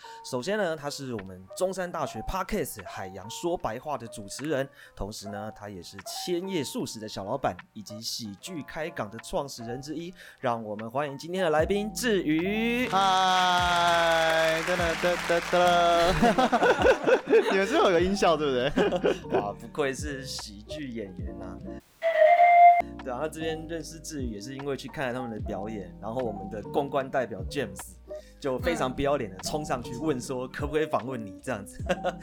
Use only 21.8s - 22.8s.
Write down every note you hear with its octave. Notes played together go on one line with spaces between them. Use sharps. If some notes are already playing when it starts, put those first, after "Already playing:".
E5
D#5
F5
F5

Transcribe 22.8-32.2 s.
对啊，那这边认识志宇也是因为去看了他们的表演，然后我们的公关代表 James 就非常不要脸的冲上去问说可不可以访问你这样子，